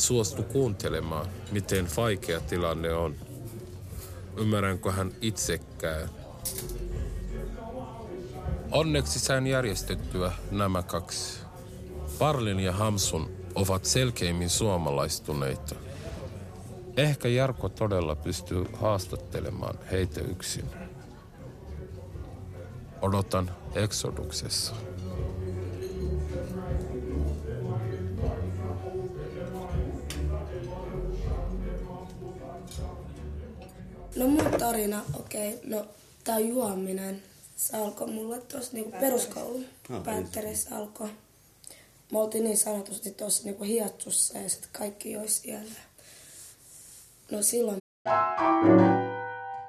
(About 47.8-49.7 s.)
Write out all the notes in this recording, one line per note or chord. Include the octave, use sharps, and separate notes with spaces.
E5 F#5 G#5 A#5 C6 E6
E4 G5 A#5 B5 C#6 D6
A2 F#3 C#4 D4 F4 F#4
B4 G5 A#5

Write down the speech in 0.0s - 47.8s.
suostu kuuntelemaan, miten vaikea tilanne on. Ymmärränkö hän itsekään? Onneksi sain järjestettyä nämä kaksi. Parlin ja Hamsun ovat selkeimmin suomalaistuneita. Ehkä Jarkko todella pystyy haastattelemaan heitä yksin. Odotan Exoduksessa. No mun tarina, okei, okay, no tää juominen, se alkoi mulle tuossa niinku peruskoulun Ah, päättereissä alkoi. Me oltiin niin sanotusti tuossa niinku hiatsussa ja sitten kaikki joi siellä. No silloin